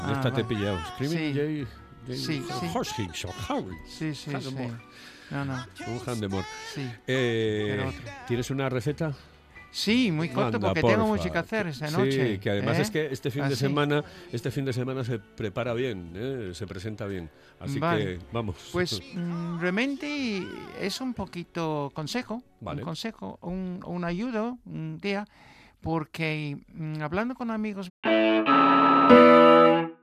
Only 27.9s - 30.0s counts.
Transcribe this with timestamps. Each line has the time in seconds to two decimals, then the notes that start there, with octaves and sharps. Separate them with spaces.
28.05 A2 E4
28.47 F2 C#3 D#6 E6
29.09 E3 B3 D5